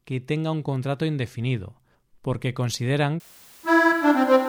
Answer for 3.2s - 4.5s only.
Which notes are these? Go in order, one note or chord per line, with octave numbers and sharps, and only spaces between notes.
E4
D4
C4
C4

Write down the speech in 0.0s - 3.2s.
que tenga un contrato indefinido, porque consideran